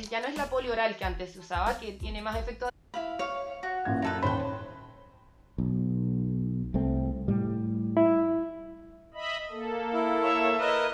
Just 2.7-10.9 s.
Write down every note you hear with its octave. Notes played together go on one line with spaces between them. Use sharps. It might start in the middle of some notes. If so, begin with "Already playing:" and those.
E4 F5 B5
C#5 F5
F#4
A1 A#2 G#6
F#2 D#4 A4 B4
D#1 C5 C#5 G5 B5
B1
C2 A3 C4
A2 G3
E4
D#5 E5 B5
A#3 A4
E4
C#5 E5
E4 A#4 B4 D#5